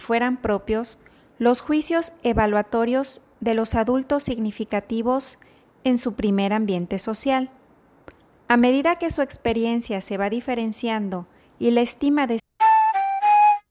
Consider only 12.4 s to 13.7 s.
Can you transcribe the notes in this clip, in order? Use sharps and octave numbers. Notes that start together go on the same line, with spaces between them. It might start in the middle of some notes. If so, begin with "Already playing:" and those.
A5
G5
G#5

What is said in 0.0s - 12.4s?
fueran propios, los juicios evaluatorios de los adultos significativos en su primer ambiente social. A medida que su experiencia se va diferenciando y la estima de